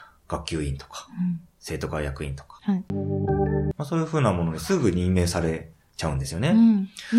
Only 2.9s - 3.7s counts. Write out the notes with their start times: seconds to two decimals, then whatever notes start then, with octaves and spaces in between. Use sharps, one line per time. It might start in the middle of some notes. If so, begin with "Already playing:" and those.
Already playing: G2 D3 G3
3.28 D2 D3 G3 G4
3.46 A4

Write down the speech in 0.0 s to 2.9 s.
学級委員とか、うん。生徒会役員とか、はい。